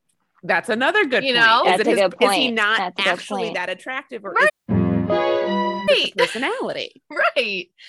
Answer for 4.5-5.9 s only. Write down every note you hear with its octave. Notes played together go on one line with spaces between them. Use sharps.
F2 A2 G3
F4 G#4 B4 C#5 D#5
G3 B5